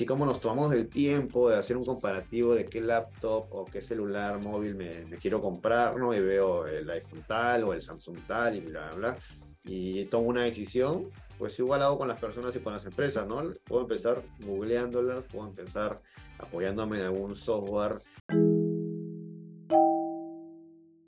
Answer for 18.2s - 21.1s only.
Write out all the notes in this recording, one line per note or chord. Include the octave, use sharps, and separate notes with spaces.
E3 G#3 E4 G#4
E4 D#5 F#5 G5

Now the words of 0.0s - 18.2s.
como nos tomamos el tiempo de hacer un comparativo de qué laptop o qué celular móvil me, quiero comprar, ¿no? Y veo el iPhone tal o el Samsung tal y bla, bla, bla, y tomo una decisión, pues igual hago con las personas y con las empresas, ¿no? Puedo empezar googleándolas, puedo empezar apoyándome en algún software